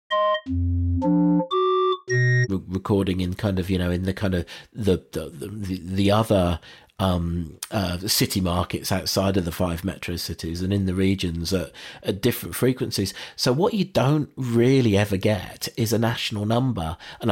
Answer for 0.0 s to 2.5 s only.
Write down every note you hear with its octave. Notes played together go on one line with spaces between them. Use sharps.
D#5 C6
F2
F3 D4
F#4 D6
B2 A#6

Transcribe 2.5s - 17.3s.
re- recording in kind of you know in the kind of the the the, the other um, uh, city markets outside of the five metro cities and in the regions at, at, different frequencies. So what you don't really ever get is a national number, and